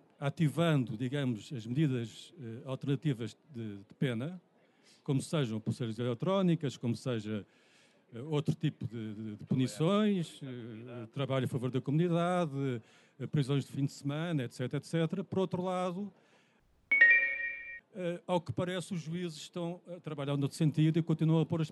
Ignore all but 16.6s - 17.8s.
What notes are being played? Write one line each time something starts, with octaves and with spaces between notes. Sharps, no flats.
C#7
A#6
D7